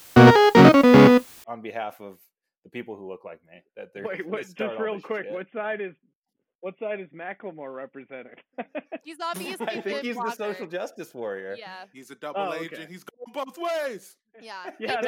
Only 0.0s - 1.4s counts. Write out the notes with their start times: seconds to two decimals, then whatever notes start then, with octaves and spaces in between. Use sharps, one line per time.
0.16 B2 A#3 F#4
0.27 A#4
0.35 G#4
0.55 C#3 F#3 A#3 A#4
0.65 D#4
0.74 C#4
0.84 B3
0.94 C#3 G#3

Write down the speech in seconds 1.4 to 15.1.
on behalf of the people who look like me that they're Wait, what, start just real quick, shit. what side is what side is Macklemore representing? He's obviously I think the he's the social justice warrior. Yeah, He's a double Oh, okay. agent. He's going both ways. yeah. Yeah, he